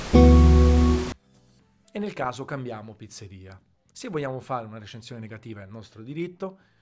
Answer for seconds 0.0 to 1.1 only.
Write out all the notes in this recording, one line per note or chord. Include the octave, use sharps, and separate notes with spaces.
D2 E3 B3 F#4 C#6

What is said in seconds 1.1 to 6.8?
e nel caso cambiamo pizzeria. Se vogliamo fare una recensione negativa è il nostro diritto,